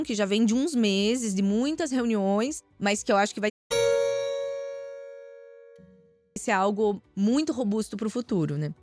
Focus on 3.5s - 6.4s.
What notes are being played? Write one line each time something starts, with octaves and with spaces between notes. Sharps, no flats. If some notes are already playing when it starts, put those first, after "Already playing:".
A#4 C#5